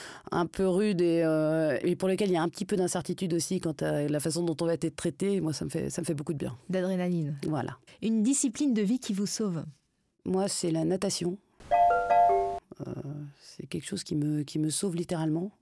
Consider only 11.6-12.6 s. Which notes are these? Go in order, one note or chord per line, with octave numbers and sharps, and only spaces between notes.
D5 F5 A5
B4
D5 F5 A5
G4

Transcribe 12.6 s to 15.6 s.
Euh, c'est quelque chose qui me, qui me sauve littéralement.